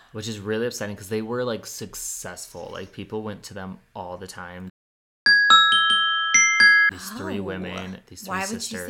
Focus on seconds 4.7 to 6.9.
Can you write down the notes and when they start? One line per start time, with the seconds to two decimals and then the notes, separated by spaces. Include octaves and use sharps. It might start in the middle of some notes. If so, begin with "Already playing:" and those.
5.26 G#6
5.50 E6
5.72 G7
5.90 G7
6.34 C7
6.60 G#6